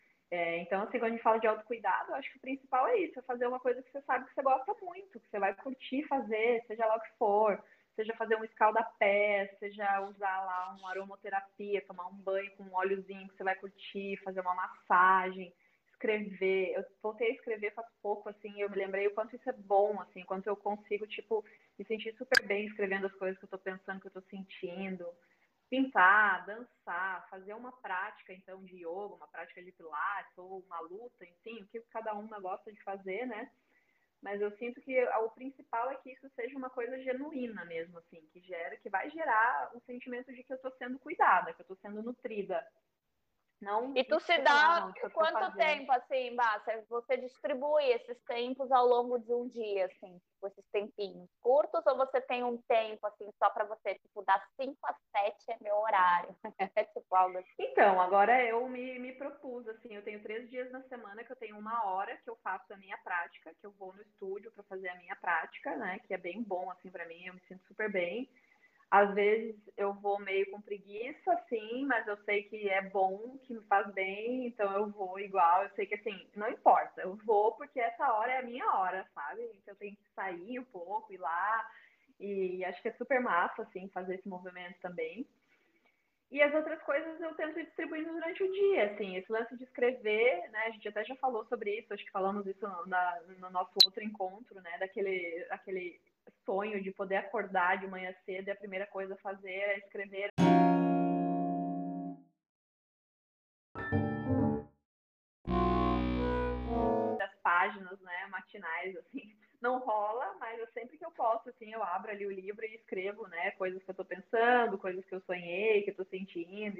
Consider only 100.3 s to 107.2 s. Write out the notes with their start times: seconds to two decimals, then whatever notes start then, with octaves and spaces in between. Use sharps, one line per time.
100.38 F3 F#3 C#4 D#4 F4 A#4
103.75 E6 A6
103.92 D2 A#2 G5
104.26 A#2 C4
104.38 D2
105.47 B1 F4 F#4
106.17 B4
106.65 A2 A#3 B3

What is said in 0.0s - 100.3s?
É, então, assim, quando a gente fala de autocuidado, eu acho que o principal é isso, é fazer uma coisa que você sabe que você gosta muito, que você vai curtir fazer, seja lá o que for, seja fazer um escaldapé, seja usar lá uma aromaterapia, tomar um banho com um óleozinho que você vai curtir, fazer uma massagem, escrever. Eu voltei a escrever faz pouco, assim, eu me lembrei o quanto isso é bom, assim, o quanto eu consigo, tipo, me sentir super bem escrevendo as coisas que eu tô pensando, que eu tô sentindo. Pintar, dançar, fazer uma prática, então, de yoga, uma prática de pilates, ou uma luta, enfim, o que cada uma gosta de fazer, né? Mas eu sinto que o principal é que isso seja uma coisa genuína mesmo, assim, que gera, que vai gerar o sentimento de que eu estou sendo cuidada, que eu estou sendo nutrida. Não e tu se dá quanto tempo, assim, Bassa? Você distribui esses tempos ao longo de um dia, assim, tipo, esses tempinhos curtos, ou você tem um tempo, assim, só para você, tipo, das 5 às 7 é meu horário? É tipo algo assim. Então, agora eu me, me propus, assim, eu tenho três dias na semana que eu tenho uma hora que eu faço a minha prática, que eu vou no estúdio para fazer a minha prática, né, que é bem bom, assim, para mim, eu me sinto super bem. Às vezes eu vou meio com preguiça, sim, mas eu sei que é bom, que me faz bem, então eu vou igual. Eu sei que assim, não importa, eu vou porque essa hora é a minha hora, sabe? Então eu tenho que sair um pouco, ir lá. E acho que é super massa, assim, fazer esse movimento também. E as outras coisas eu tento ir distribuindo durante o dia, assim, esse lance de escrever, né, a gente até já falou sobre isso, acho que falamos isso na, no nosso outro encontro, né, daquele, daquele sonho de poder acordar de manhã cedo e a primeira coisa a fazer é escrever